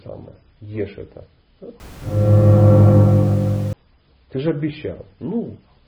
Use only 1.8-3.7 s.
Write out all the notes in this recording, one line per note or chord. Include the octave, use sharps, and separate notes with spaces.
G1 G#2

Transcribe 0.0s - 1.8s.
самое? Ешь это.